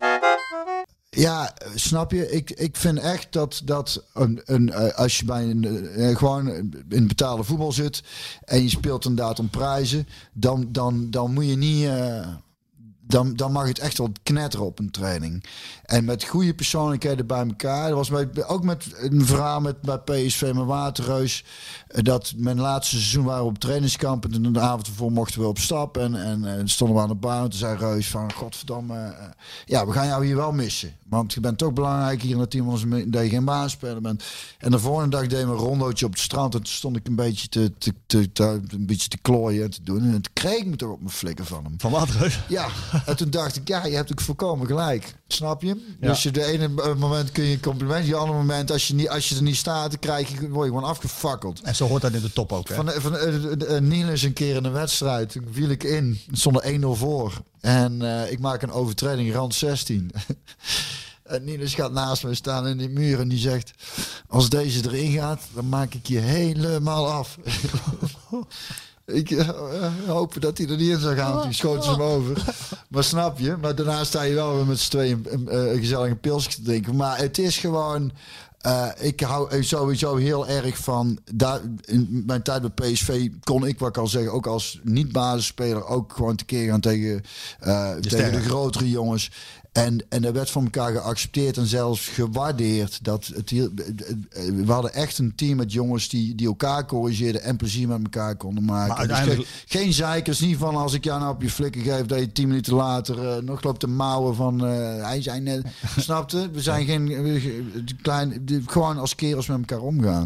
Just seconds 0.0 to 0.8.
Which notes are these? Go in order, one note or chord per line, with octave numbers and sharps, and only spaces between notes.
B3 F#4 D#5 F5 G#5 A5
F4 G4 G#4 C5 F5 D#6
C6 G6
E4
F#4